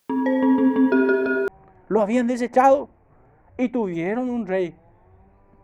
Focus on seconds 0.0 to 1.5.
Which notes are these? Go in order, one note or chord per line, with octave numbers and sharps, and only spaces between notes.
C4
C5
C4
C4
C4
G4
G4
G4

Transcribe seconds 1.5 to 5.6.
Lo habían desechado y tuvieron un rey